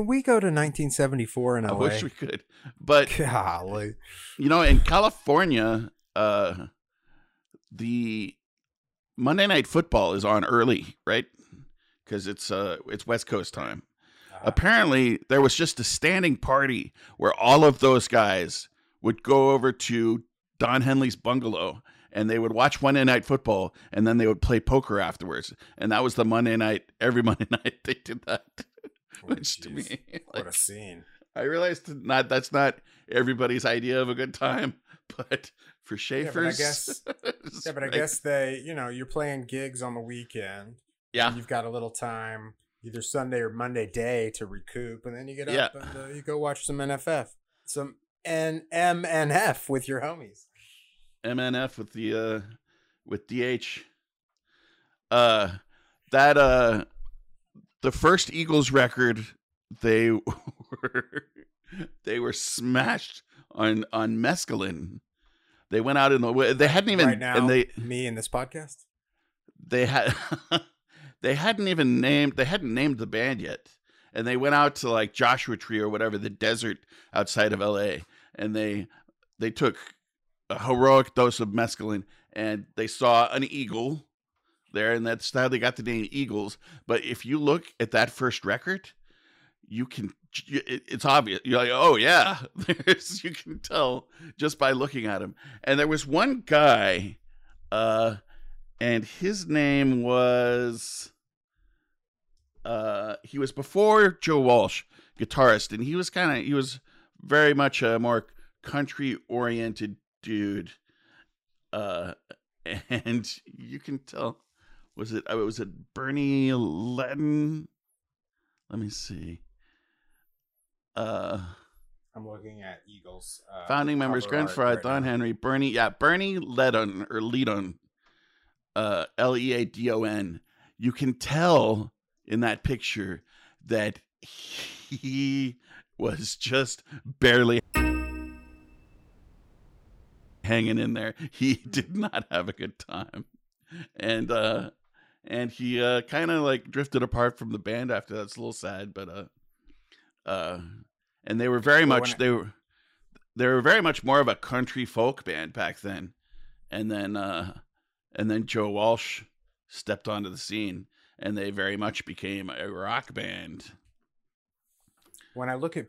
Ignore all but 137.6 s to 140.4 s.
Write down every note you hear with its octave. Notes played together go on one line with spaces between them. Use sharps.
B1 D#4 E7